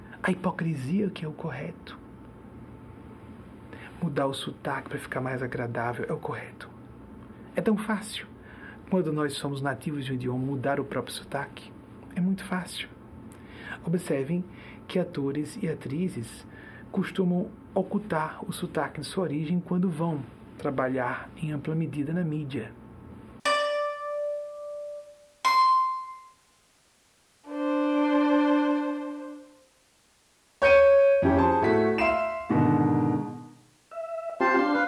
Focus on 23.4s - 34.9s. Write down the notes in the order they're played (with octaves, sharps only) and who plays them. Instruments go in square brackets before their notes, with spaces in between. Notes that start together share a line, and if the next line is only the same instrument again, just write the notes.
[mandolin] D5
C6
[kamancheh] D4 C5
[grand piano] C#5 G6 C#7 D#7
F2 C#4 E4 G4
G#4 C5 A5
A2 A3 F#4 B6
E5 F5 C6 C7 E7
G#2 B2 D3 D#3
[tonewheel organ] E5
[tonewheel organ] C4 F4 G4 [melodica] C5 A5 C6
[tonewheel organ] D4 C6 [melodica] F5
[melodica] B4 F5